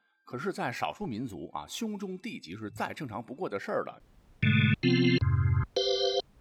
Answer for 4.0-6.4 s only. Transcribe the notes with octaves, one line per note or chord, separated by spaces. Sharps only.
G#2 B2 D3 G#3 A3
C3 F3 B3 C4 F4
F2 G#2 C3
G4 B4 C5 F5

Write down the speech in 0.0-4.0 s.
可是，在少数民族啊，兄终弟及是再正常不过的事儿了。